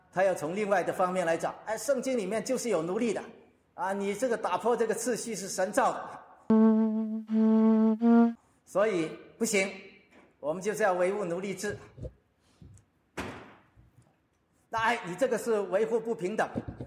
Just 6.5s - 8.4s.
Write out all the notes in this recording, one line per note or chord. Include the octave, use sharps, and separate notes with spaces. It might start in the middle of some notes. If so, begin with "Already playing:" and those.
Already playing: A3
A3
A#3